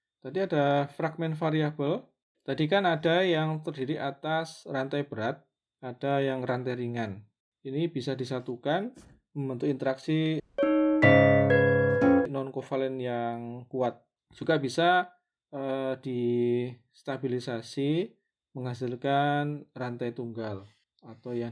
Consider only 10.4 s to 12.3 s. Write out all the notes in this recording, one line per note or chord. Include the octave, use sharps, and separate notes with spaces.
D#4 C#5
G#2 C#3 D#5 B6
B4 G#6
F2 C#4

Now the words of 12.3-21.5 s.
non kovalen yang kuat. Juga bisa eh, distabilisasi menghasilkan rantai tunggal atau yang